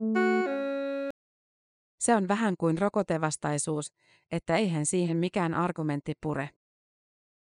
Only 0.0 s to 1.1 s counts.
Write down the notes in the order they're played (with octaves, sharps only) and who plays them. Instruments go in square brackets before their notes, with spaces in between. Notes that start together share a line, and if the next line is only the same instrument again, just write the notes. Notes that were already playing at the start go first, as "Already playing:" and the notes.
Already playing: [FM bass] A3
[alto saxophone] F#4
C#4